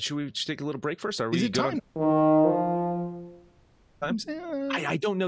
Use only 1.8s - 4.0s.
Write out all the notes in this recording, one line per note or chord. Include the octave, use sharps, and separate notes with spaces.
D#3
F3